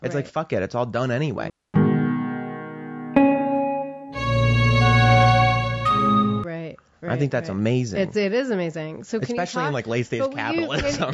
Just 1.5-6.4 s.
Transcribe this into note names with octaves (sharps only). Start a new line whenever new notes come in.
B2 D#3 G#3
C#4
A#1 B2 D3 C#5
F#5
A2 C3 G#3 D#6